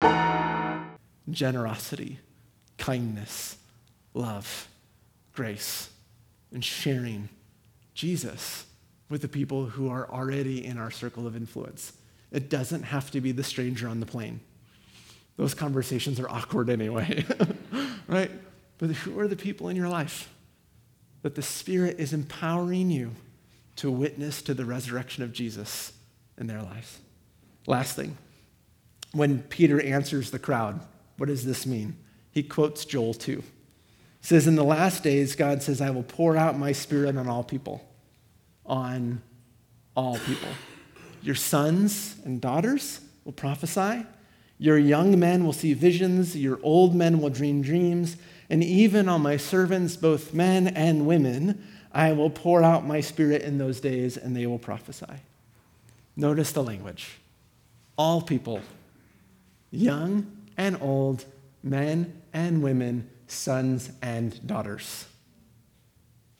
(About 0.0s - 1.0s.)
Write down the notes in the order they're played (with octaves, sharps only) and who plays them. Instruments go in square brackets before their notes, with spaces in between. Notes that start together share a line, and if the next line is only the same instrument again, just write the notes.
[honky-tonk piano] D2 E3 D#4 A4 F#5 A#5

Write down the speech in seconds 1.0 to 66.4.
generosity, kindness, love, grace, and sharing Jesus with the people who are already in our circle of influence. It doesn't have to be the stranger on the plane. Those conversations are awkward anyway, right? But who are the people in your life that the Spirit is empowering you to witness to the resurrection of Jesus in their lives? Last thing, when Peter answers the crowd, what does this mean? He quotes Joel 2. It says, In the last days, God says, I will pour out my spirit on all people. On all people. Your sons and daughters will prophesy. Your young men will see visions. Your old men will dream dreams. And even on my servants, both men and women, I will pour out my spirit in those days, and they will prophesy. Notice the language. All people young and old, men and women, sons and daughters.